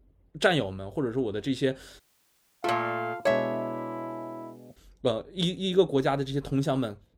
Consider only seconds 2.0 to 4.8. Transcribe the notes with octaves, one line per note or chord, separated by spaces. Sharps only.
A#2 A3 F4 A4 F5
B2 G#3 D4 E4 C#5 E5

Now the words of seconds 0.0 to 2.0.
战友们，或者说我的这些